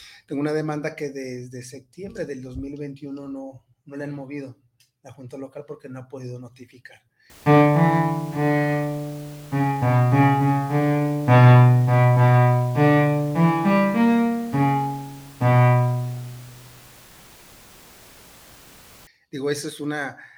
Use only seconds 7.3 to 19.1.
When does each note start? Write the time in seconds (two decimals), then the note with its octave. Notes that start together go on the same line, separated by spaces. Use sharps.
7.46 D3
7.75 E3
8.34 D3
9.52 C#3
9.81 B2
10.12 C#3
10.40 C#3
10.70 D3
11.29 B2
11.88 B2
12.17 B2
12.76 D3
13.35 E3
13.64 G3
13.94 A#3
14.53 C#3
15.41 B2